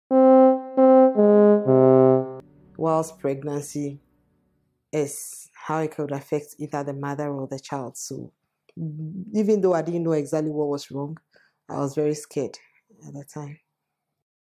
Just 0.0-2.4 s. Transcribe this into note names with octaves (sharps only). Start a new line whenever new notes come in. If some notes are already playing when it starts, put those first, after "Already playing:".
C4
C4
G#3
C3